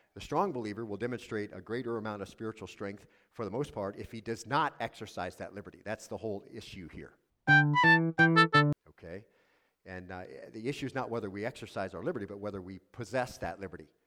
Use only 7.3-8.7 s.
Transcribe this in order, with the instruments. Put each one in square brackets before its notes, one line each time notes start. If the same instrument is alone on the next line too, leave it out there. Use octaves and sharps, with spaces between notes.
[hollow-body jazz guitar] D3 [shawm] G5
[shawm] B5
[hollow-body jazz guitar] E3 [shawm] A5
[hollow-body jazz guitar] E3 [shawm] G5
[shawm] A4
[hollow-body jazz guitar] D3 [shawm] A4